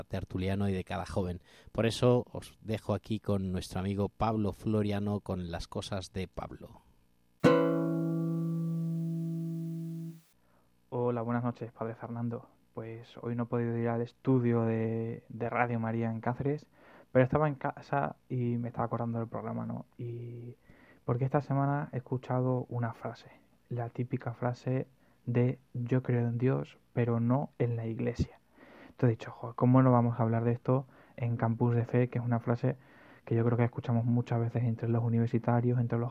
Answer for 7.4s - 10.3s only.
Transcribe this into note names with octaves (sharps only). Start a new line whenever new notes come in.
E3 C#4 B4 C5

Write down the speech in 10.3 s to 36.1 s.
Hola, buenas noches, Padre Fernando. Pues hoy no he podido ir al estudio de, Radio María en Cáceres, pero estaba en casa y me estaba acordando del programa, ¿no? Y porque esta semana he escuchado una frase, la típica frase de yo creo en Dios, pero no en la iglesia. Entonces he dicho, ¿cómo no vamos a hablar de esto en Campus de Fe? Que es una frase que yo creo que escuchamos muchas veces entre los universitarios, entre los